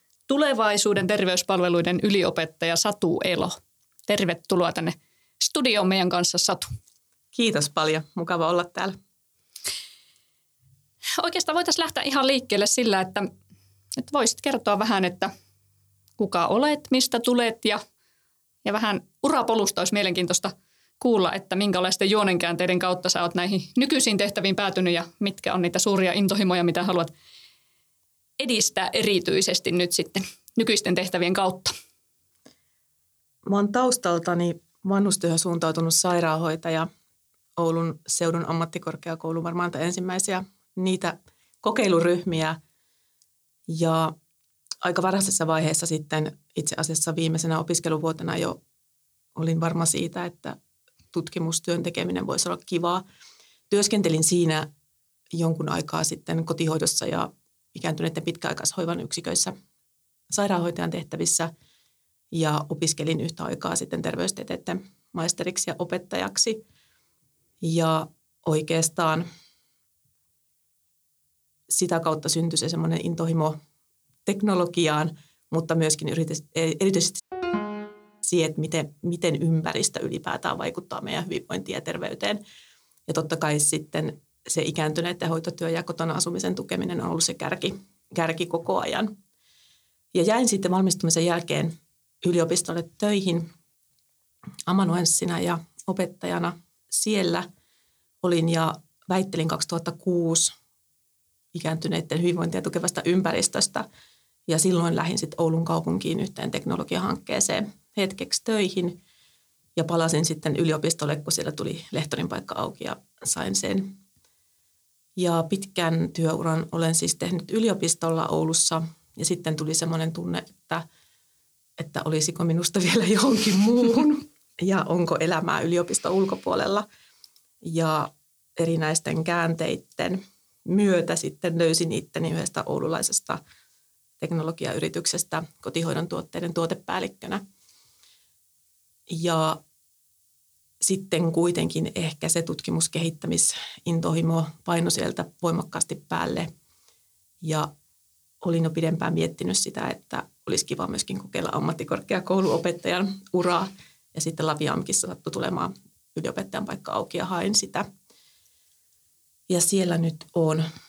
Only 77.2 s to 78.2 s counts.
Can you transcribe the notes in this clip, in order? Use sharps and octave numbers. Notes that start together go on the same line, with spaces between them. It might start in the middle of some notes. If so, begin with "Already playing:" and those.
F#4
F4
G#3